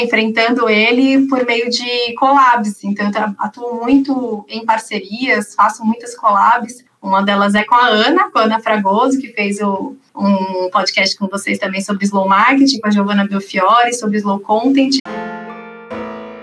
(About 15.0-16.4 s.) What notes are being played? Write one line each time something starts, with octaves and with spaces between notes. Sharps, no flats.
F3 G#3 A3 F6
A#4 D6
A1 B3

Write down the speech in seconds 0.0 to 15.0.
enfrentando ele por meio de collabs. Então, eu atuo muito em parcerias, faço muitas collabs. Uma delas é com a Ana, com a Ana Fragoso, que fez o, um podcast com vocês também sobre slow marketing, com a Giovanna Belfiore, sobre slow content.